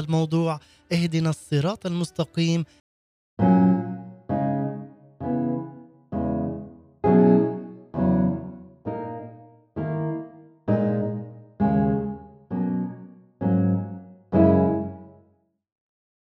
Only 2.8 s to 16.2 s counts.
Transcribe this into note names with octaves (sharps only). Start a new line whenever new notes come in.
A#2 F#3 C#4
C#3 G#3 D#4
C#3 E3 B3
E2 C#3 G#3
B2 F#3 C#4 E4 G#4
E2 C#3 F#3
A#2 A#3 D#4 A#4
D#3 A#3 E4 A#4
A#2 G#3 D#4
D#2 C#3 G#3
B2 F#3 A#3 C#4
G#2 F#3 A#3 C#4
F#2 C#3 G#3 C#4 E4